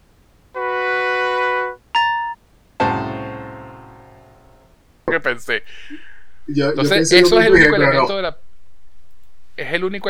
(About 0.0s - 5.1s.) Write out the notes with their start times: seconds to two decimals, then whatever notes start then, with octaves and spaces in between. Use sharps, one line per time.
0.56 F#4 B4
1.95 A#5 A6
2.80 C2 A2 C#3 F#4 C5 A5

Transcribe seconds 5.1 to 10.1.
yo. que pensé. Yo- yo Entonces, pensé eso es el único elemento no. de la. Es el único